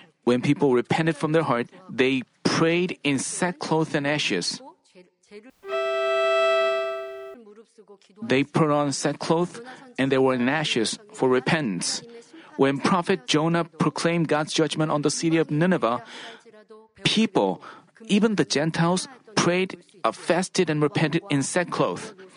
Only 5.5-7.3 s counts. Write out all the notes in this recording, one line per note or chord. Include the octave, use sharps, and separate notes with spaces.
G4 E5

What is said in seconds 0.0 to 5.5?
when people repented from their heart, they prayed in sackcloth and ashes.